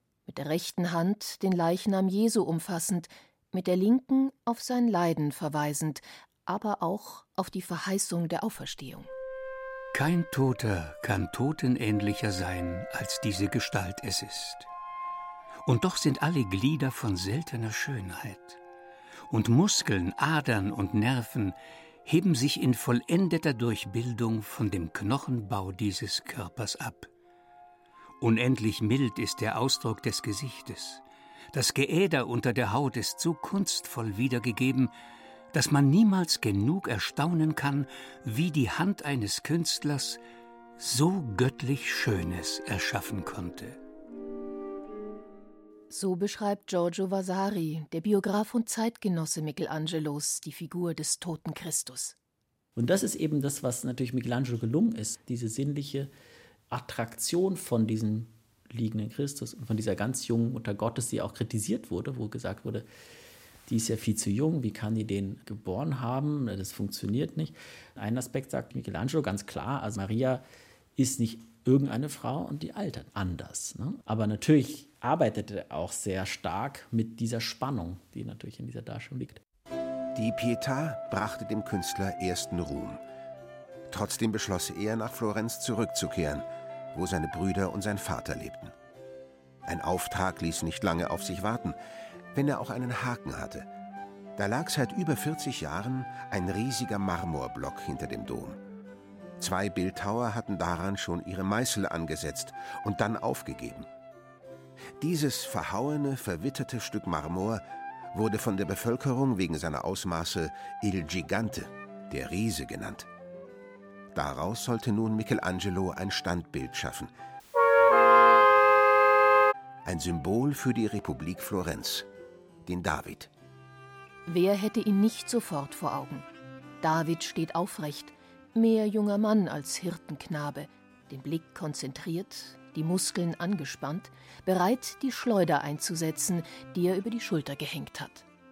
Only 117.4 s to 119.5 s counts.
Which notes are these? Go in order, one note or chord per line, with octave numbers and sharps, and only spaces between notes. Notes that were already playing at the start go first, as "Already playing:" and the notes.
A#4 C#5
A#3 F4 G#4 C5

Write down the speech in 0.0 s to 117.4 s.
mit der rechten Hand den Leichnam Jesu umfassend, mit der linken auf sein Leiden verweisend, aber auch auf die Verheißung der Auferstehung. Kein Toter kann totenähnlicher sein, als diese Gestalt es ist. Und doch sind alle Glieder von seltener Schönheit. Und Muskeln, Adern und Nerven heben sich in vollendeter Durchbildung von dem Knochenbau dieses Körpers ab. Unendlich mild ist der Ausdruck des Gesichtes. Das Geäder unter der Haut ist so kunstvoll wiedergegeben, dass man niemals genug erstaunen kann, wie die Hand eines Künstlers so göttlich Schönes erschaffen konnte. So beschreibt Giorgio Vasari, der Biograf und Zeitgenosse Michelangelos, die Figur des toten Christus. Und das ist eben das, was natürlich Michelangelo gelungen ist, diese sinnliche Attraktion von diesem liegenden Christus und von dieser ganz jungen Mutter Gottes, die auch kritisiert wurde, wo gesagt wurde, die ist ja viel zu jung, wie kann die den geboren haben? Das funktioniert nicht. Ein Aspekt sagt Michelangelo ganz klar, also Maria ist nicht irgendeine Frau und die altert anders. Ne? Aber natürlich arbeitete er auch sehr stark mit dieser Spannung, die natürlich in dieser Darstellung liegt. Die Pietà brachte dem Künstler ersten Ruhm. Trotzdem beschloss er, nach Florenz zurückzukehren, wo seine Brüder und sein Vater lebten. Ein Auftrag ließ nicht lange auf sich warten, wenn er auch einen Haken hatte. Da lag seit über 40 Jahren ein riesiger Marmorblock hinter dem Dom. Zwei Bildhauer hatten daran schon ihre Meißel angesetzt und dann aufgegeben. Dieses verhauene, verwitterte Stück Marmor wurde von der Bevölkerung wegen seiner Ausmaße Il Gigante, der Riese genannt. Daraus sollte nun Michelangelo ein Standbild schaffen,